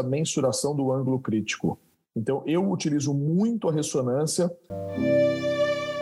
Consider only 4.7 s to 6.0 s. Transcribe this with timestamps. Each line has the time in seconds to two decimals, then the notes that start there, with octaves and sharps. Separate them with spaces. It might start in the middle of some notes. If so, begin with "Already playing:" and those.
Already playing: G2 F3
4.94 C3 E3 G3 D5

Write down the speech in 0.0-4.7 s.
mensuração do ângulo crítico. Então, eu utilizo muito a ressonância